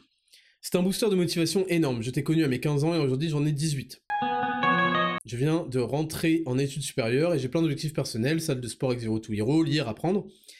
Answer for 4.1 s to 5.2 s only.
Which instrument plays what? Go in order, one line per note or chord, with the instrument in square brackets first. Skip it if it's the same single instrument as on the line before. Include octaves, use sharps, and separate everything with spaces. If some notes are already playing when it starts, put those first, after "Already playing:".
Already playing: [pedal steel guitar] G#5
B3
B3
F3 C#5
C#5
F3
D#5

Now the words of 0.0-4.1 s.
C'est un booster de motivation énorme. Je t'ai connu à mes 15 ans et aujourd'hui j'en ai 18.